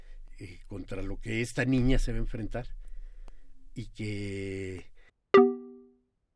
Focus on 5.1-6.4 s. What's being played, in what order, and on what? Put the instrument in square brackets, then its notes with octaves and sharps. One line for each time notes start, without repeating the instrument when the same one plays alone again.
[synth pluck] B3 G4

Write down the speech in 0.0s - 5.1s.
eh, contra lo que esta niña se va a enfrentar y que